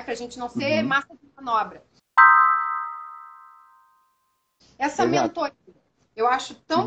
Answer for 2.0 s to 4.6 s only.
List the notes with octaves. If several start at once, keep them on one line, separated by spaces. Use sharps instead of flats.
A#5 C6 D#6 E6 G6 B6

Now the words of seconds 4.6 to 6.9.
Essa Exato. mentoria, eu acho tão uhum.